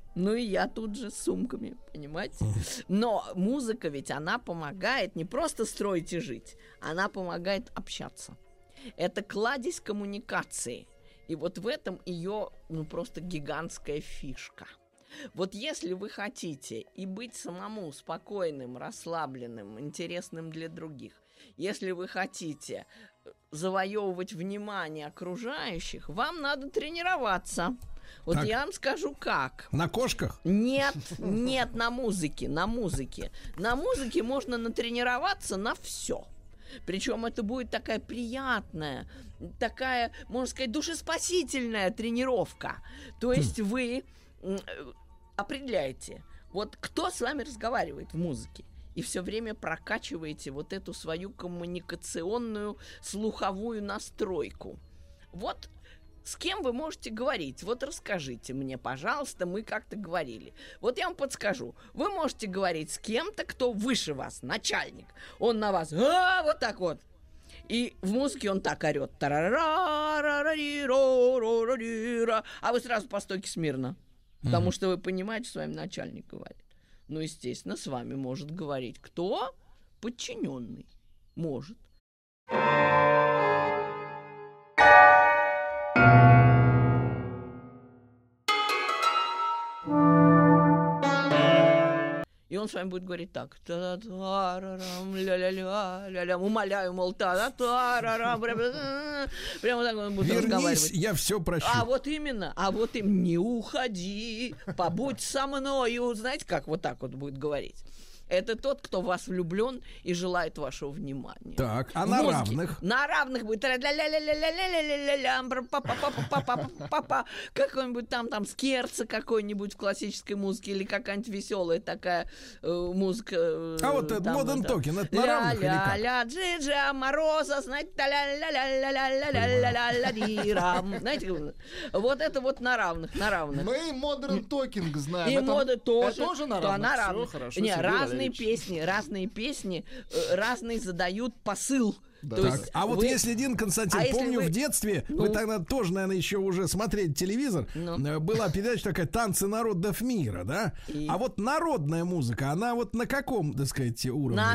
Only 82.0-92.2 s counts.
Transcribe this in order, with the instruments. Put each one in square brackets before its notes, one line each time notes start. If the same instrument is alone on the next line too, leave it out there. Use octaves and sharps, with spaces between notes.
[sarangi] D3 [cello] A#4 C5
[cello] G#4
[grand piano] D5 F#5 G#5 A#5 A#6 C#7
D1 B2 F5 F6 C#7 D#7
[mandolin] G#4
F#4 G#5
E5
A#5 E6
[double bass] E3 [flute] D4
[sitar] C#4
[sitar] D3 [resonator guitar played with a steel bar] E3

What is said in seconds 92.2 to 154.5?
И он с вами будет говорить так. Та-та-тарарам, ля-ля-ля, ля-ля. Умоляю, мол, та-та-тарарам. Прямо прямо так он будет Вернись, разговаривать. я все прощу. А вот именно, а вот им не уходи, побудь со мною. Знаете, как вот так вот будет говорить? Это тот, кто в вас влюблен и желает вашего внимания. Так, а на равных? На равных будет какой-нибудь там там скерца какой-нибудь в классической музыке или какая-нибудь веселая такая музыка. А вот этот Моден Токен, это на равных или как? ля Джиджа Мороза, знаете, знаете, вот это вот на равных, на равных. Мы Модерн Токинг знаем. И Модерн тоже. Это тоже на равных. Все хорошо. Не, разные разные песни, разные песни, э, разные задают посыл. Да. То Так, есть а вот вы- если, Дин Константин, А помню вы- в детстве, Ну? вы тогда тоже, наверное, еще уже смотрели телевизор, Ну. э, была передача такая «Танцы народов мира», да? И? А вот народная музыка, она вот на каком, так сказать, уровне На